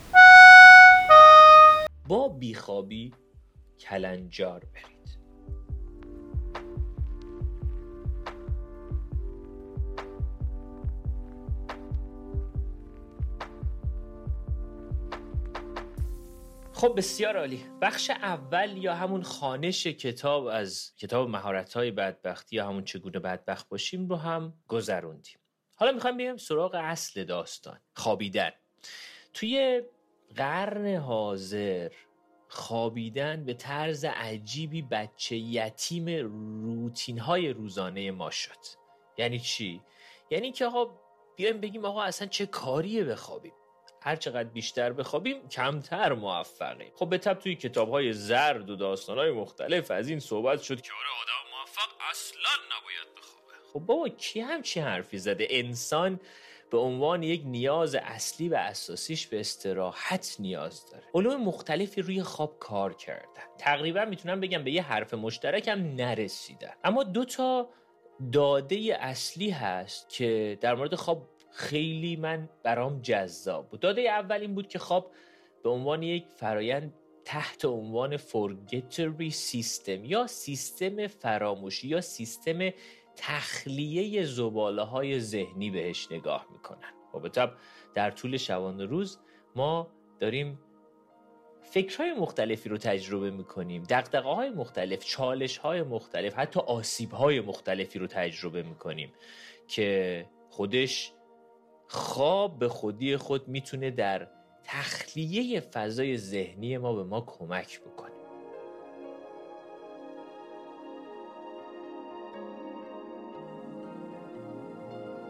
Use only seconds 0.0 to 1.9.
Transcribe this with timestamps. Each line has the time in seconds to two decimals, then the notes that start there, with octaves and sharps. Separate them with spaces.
0.15 F#5
1.10 D#5